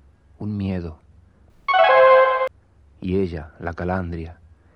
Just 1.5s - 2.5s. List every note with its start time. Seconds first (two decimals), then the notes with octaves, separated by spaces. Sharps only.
1.68 C#6
1.74 F#5
1.79 E5
1.84 G#5
1.89 C5